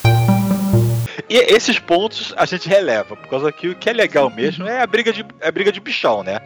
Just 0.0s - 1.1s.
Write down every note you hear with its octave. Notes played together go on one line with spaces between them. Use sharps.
A#2 G5
G3
G3
A#2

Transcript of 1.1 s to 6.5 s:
E esses pontos a gente releva, por causa que o que é legal mesmo é a briga de, é a briga de bichão, né?